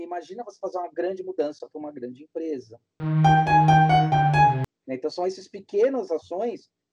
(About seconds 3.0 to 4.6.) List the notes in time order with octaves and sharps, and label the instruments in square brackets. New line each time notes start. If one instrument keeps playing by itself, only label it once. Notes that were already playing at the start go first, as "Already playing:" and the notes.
Already playing: [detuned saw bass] D#3
[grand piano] G5
[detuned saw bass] D#3 [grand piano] G#5
[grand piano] G5
F#5
[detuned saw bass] D3 [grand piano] G5
[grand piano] G#5
[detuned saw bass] C3